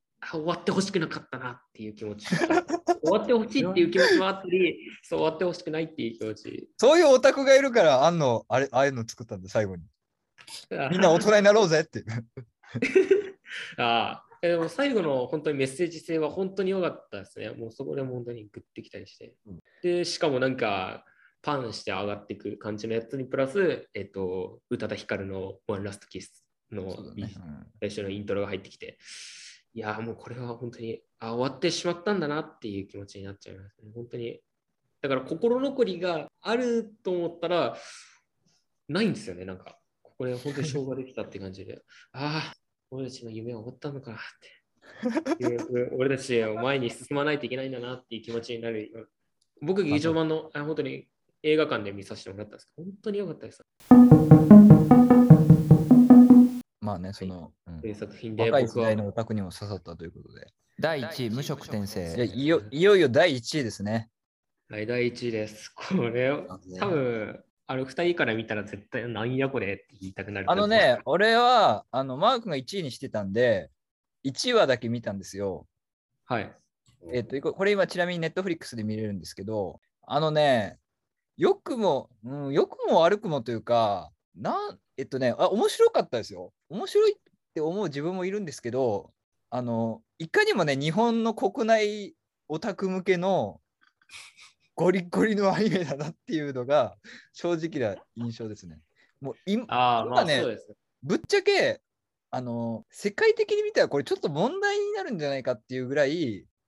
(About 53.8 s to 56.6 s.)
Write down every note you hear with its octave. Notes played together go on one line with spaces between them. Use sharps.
B3
D#3
D#3
G#3
D#3
B3
B3
D#3
D#3
D#3
B3
B3
B3